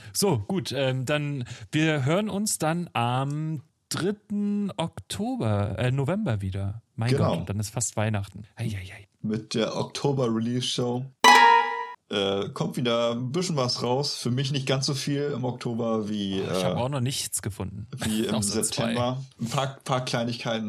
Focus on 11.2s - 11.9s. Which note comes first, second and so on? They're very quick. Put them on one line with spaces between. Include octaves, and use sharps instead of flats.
B5 G#5 A#5 A#4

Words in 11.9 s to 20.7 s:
Äh, kommt wieder ein bisschen was raus. Für mich nicht ganz so viel im Oktober wie, Ich äh, habe auch noch nichts gefunden. wie im September. Ein paar, paar Kleinigkeiten,